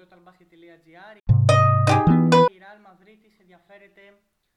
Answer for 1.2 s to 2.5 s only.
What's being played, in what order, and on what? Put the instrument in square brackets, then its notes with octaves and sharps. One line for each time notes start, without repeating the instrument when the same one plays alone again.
[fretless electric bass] G#2 C3
[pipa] D#5
D#4 G4 G#4
[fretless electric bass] E3 B3
[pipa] B4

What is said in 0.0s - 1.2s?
totalbasket.gr